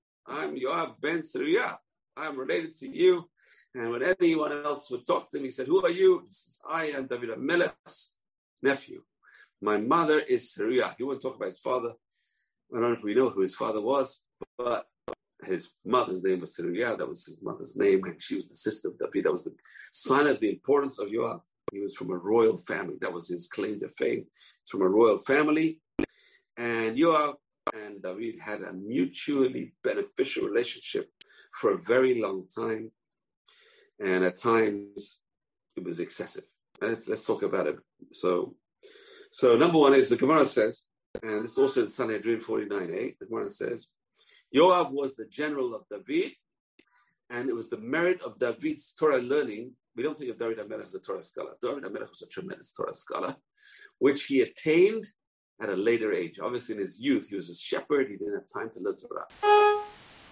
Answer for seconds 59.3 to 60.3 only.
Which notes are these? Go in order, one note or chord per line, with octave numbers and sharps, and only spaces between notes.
G#4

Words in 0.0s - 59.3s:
I'm Yoav ben Seruya. I'm related to you. And when anyone else would talk to him, he said, Who are you? He says, I am David HaMelech's nephew. My mother is Seruya. He wouldn't talk about his father. I don't know if we know who his father was, but his mother's name was Seruya. That was his mother's name, and she was the sister of David. That was the sign of the importance of Yoav. He was from a royal family. That was his claim to fame. He's from a royal family. And Yoav and uh, David had a mutually beneficial relationship for a very long time and at times it was excessive. Let's, let's talk about it. So, so number one is the Gemara says, and is also in Sanhedrin 49a, the Gemara says, Yoav was the general of David, and it was the merit of David's Torah learning. We don't think of David HaMelech as a Torah scholar. David HaMelech was a tremendous Torah scholar, which he attained at a later age. Obviously, in his youth, he was a shepherd. He didn't have time to learn Torah.